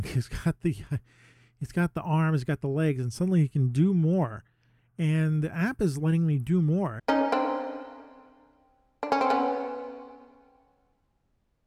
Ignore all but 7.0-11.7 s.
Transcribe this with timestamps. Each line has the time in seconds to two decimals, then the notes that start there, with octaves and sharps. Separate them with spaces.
7.08 C#4 D#4
7.32 C4 D4
9.03 D4
9.12 C#4
9.21 C4
9.30 B3 C#4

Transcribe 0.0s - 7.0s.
He's got the he's got the arms, he's got the legs, and suddenly he can do more. And the app is letting me do more.